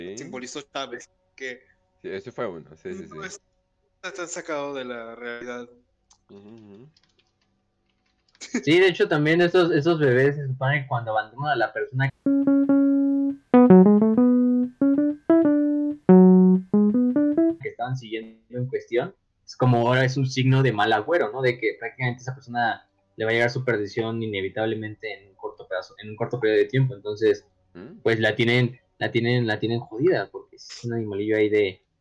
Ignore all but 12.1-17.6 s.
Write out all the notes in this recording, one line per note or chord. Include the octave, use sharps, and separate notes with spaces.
C#4
C#4
C#4
B3
F#3
G#3
A3
B3
C#4
D4
E4
D4
F#3
G#3
B3
D4
E4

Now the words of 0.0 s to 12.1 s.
simbolizó Chávez, que Sí, ese fue uno, sí, sí, sí. Está sacado de la realidad. Sí, de hecho también esos, esos bebés se supone que cuando abandonan a la persona